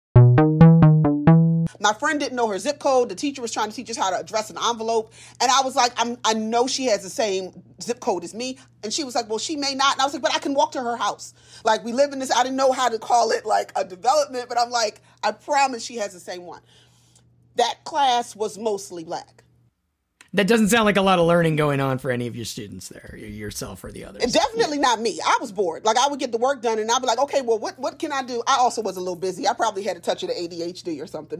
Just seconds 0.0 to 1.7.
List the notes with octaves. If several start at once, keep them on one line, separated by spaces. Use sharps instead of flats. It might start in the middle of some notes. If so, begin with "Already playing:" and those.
B2
D#3
E3
D#3
D3
E3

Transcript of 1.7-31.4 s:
My friend didn't know her zip code. The teacher was trying to teach us how to address an envelope. And I was like, I'm, I know she has the same zip code as me. And she was like, well, she may not. And I was like, but I can walk to her house. Like, we live in this, I didn't know how to call it like a development, but I'm like, I promise she has the same one. That class was mostly black that doesn't sound like a lot of learning going on for any of your students there, yourself or the others. Definitely not me. I was bored. Like I would get the work done and I'd be like, okay, well, what, what can I do? I also was a little busy. I probably had a touch of the ADHD or something.